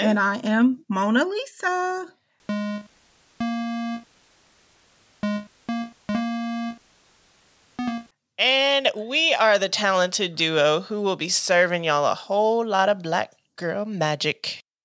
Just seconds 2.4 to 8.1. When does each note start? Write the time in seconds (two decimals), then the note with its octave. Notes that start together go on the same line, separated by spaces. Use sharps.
2.49 G#3
3.40 A#3
5.23 G#3
5.69 A#3
6.09 G#3
6.15 A#3
7.79 B3
7.87 A#3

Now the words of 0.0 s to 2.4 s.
And I am Mona Lisa.